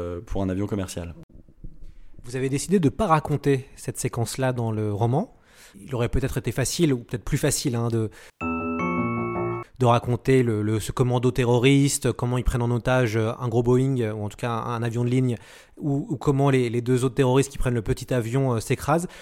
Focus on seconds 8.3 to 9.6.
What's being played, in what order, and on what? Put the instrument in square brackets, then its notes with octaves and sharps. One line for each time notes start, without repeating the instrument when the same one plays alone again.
[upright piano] E2 [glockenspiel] E6 E7
[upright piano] E2
[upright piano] F3 [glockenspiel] C#6 C#7
[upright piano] A#2
A#1
A#1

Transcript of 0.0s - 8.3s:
pour un avion commercial. Vous avez décidé de ne pas raconter cette séquence-là dans le roman il aurait peut-être été facile, ou peut-être plus facile, hein, de,